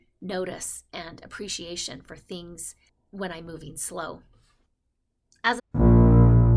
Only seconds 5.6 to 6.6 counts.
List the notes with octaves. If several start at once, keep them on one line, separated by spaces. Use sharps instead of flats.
A#1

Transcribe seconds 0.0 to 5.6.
notice and appreciation for things when I'm moving slow. As